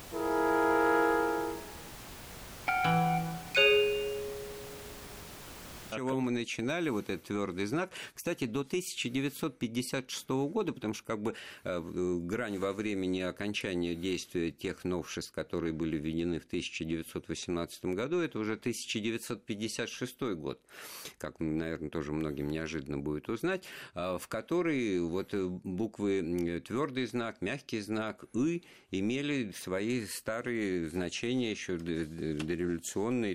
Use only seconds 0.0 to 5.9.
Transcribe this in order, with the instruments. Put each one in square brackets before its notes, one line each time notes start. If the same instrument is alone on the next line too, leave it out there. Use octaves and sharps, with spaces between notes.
[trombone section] F3 E4 G#4 A#4
[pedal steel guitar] F#5 G5 F6
[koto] E3
[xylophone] G#4 C#5 F#6 C#7 D#7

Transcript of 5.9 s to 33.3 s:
с чего мы начинали, вот этот твердый знак. Кстати, до 1956 года, потому что как бы э, грань во времени окончания действия тех новшеств, которые были введены в 1918 году, это уже 1956 год, как, наверное, тоже многим неожиданно будет узнать, э, в который вот буквы твердый знак, мягкий знак, и имели свои старые значения еще до, до революционные.